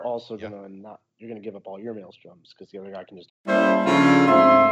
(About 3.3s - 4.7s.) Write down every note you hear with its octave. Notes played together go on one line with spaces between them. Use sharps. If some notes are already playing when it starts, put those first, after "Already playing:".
G3 A#3 C#4 E4 A4 C5
C#3 F3 D4 F4 A4
G#2 A3 C4 E5 C6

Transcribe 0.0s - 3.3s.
also Yeah. gonna not you're gonna give up all your maelstroms because the other guy can just